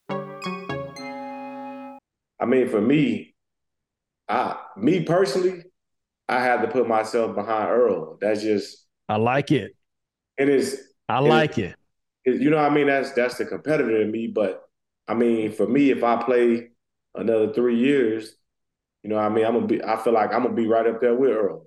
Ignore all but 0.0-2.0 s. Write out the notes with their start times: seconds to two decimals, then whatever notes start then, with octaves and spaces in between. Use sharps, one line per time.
0.09 D3 G3 G4 C#5
0.42 F#3 C#6 D#7
0.69 E2 C#3 C#5
0.96 C#3 C4 G#5 C7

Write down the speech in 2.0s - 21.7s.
I mean, for me, I me personally, I had to put myself behind Earl. That's just I like it. And It is I like it you know, I mean, that's that's the competitor in me. But I mean, for me, if I play another three years, you know, I mean, I'm gonna be. I feel like I'm gonna be right up there with Earl.